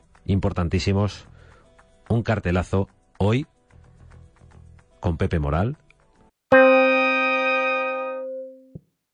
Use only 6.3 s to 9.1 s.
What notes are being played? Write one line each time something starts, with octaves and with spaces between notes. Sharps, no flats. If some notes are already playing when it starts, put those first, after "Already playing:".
C4 D#4 C5 G5 D#6